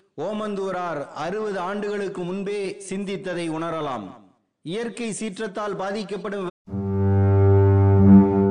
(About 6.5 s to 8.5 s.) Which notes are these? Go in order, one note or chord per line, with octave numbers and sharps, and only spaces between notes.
G2
G2